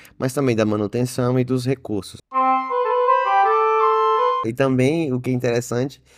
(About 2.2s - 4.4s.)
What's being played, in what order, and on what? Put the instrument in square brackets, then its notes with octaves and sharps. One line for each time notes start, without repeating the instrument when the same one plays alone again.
[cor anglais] C4 [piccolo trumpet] C6
[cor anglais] B4 [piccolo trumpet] C6
[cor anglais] A4
B4
[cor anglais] C5 [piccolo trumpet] B5
[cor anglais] G4
[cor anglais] A4 [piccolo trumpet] D6
[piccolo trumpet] C6
[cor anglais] B4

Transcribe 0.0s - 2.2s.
mas também da manutenção e dos recursos.